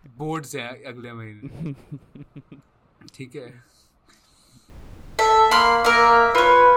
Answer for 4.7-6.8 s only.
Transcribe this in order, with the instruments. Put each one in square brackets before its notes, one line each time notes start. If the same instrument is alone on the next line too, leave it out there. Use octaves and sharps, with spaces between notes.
[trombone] A4 [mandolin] E5
[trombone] A#3 [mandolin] B5 C6 F6
[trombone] A#3 [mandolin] A#4 E5
[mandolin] F4 C#5 [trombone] B4